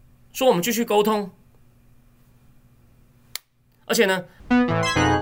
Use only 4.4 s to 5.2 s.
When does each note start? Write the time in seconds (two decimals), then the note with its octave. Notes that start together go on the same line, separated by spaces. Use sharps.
4.50 B3
4.68 A2 E3
4.83 C6 E6 G#6 B6
4.95 F2 B2 D#4 G#4 F#6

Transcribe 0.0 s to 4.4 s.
说我们继续沟通，而且呢。